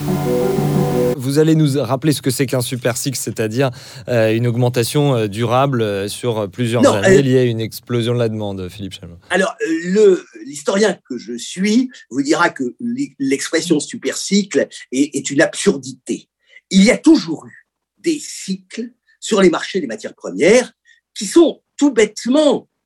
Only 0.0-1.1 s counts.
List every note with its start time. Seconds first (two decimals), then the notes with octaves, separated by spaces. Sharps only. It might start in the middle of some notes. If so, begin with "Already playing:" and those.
Already playing: D3 F#3
0.08 F#2
0.25 B3
0.41 G3
0.58 D3
0.75 F#2
0.91 B3